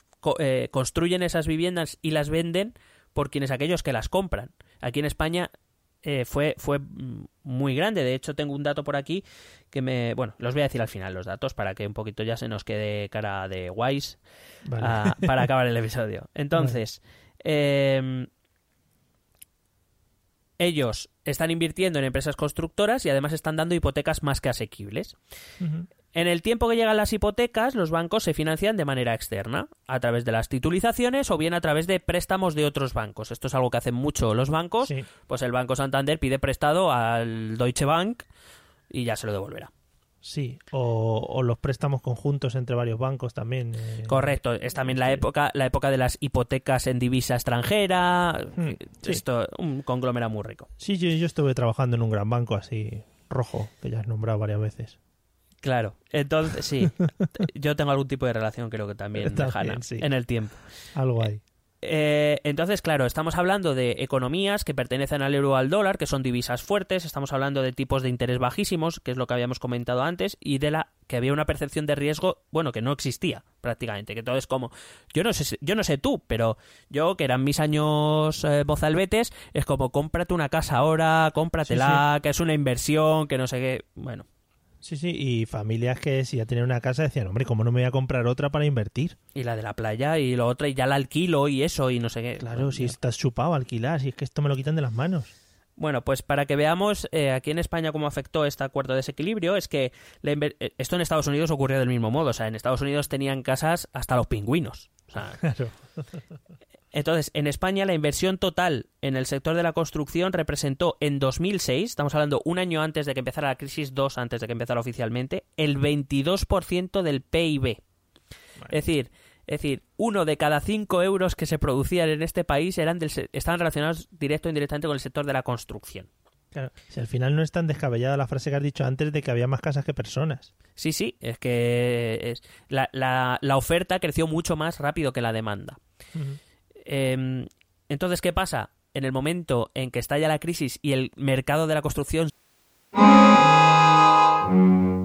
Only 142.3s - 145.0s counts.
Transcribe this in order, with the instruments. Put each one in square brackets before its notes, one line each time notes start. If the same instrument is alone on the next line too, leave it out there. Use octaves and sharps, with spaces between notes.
[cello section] G#3 C4 C#4 [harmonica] G#4 B4 C5
[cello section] D#3
F#2